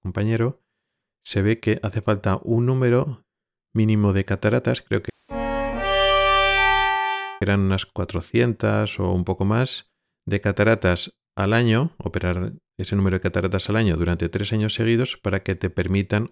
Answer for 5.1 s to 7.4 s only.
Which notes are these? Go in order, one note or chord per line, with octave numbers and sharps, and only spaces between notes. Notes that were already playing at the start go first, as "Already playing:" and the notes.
D1 A#3 C#4
G4 D5
A5